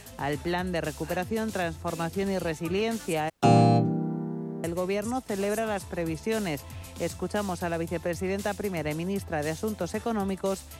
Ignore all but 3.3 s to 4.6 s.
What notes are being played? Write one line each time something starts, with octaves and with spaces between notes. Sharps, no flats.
A#2 E3 G3 A#3 D4 G4